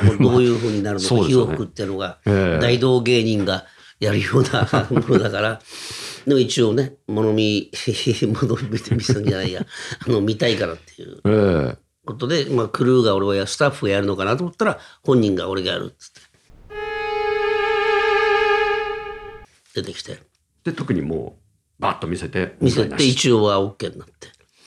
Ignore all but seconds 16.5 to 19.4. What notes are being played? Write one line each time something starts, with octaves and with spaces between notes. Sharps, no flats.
G#4 A4